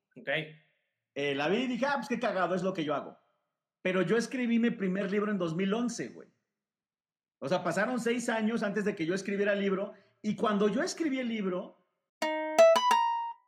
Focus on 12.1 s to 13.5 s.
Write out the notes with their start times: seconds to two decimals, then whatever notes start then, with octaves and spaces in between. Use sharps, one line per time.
12.22 D#4
12.58 E5
12.76 B5
12.91 A#5